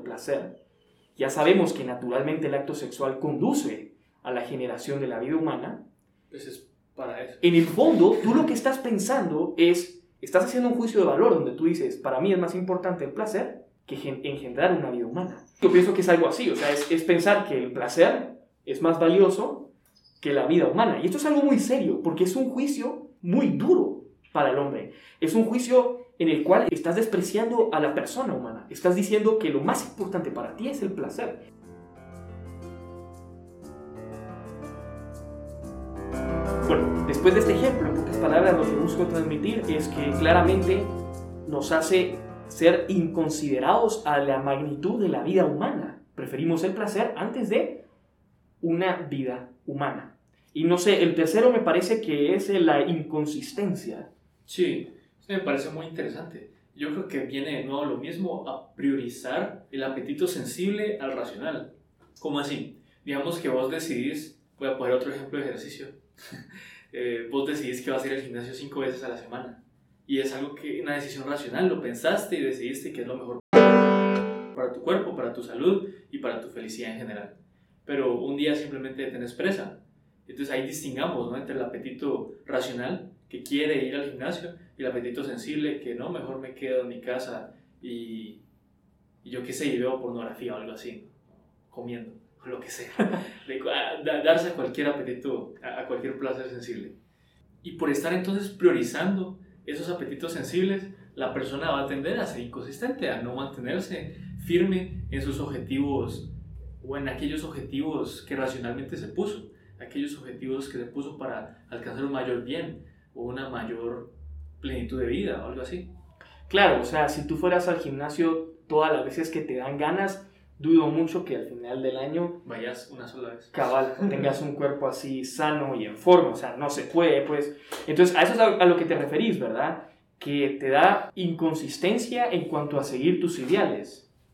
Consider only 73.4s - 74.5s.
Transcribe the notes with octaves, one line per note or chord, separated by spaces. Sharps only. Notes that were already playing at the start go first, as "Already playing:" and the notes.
G3 A3 B3